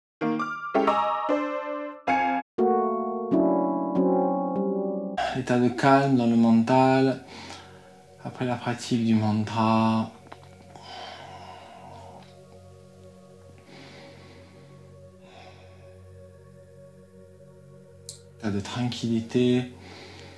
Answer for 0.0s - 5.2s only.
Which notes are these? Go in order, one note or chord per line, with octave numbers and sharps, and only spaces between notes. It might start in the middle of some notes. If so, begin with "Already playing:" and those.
D#3 A#3
D6 F6
G#3 C#4 E4 G4 A4
D#5 G#5 A#5 C#6 D6 E6
D4 C5 D5
F2 F5 G#5 G#6 C#7
A3 A#3 F#4
F#3 C#4 D4 E4
F#3 C4 C#4
G3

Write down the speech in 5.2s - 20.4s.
l'état de calme dans le mental après la pratique du mantra. De tranquillité.